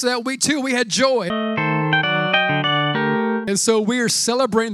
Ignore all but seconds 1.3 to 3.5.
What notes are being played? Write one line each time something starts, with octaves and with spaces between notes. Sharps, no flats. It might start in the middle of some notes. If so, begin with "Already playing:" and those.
Already playing: A3 D#5
D#3 A4 C5
G5
F#3 D5 F#5
D#5 G5
D3
D5 F#5
A3 G4 A#4